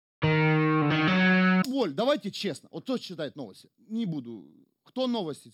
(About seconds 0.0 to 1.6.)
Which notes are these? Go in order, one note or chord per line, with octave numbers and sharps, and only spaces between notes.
D#3
D3
D#3
F#3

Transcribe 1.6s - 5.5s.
боль, давайте честно. Вот кто читает новости? Не буду. Кто новости